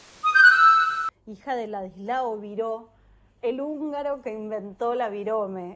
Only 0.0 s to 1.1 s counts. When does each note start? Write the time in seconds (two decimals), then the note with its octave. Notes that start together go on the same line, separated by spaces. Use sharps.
0.24 D#6
0.33 G6
0.42 F#6
0.52 E6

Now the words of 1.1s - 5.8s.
hija de Ladislao Viró, el húngaro que inventó la virome.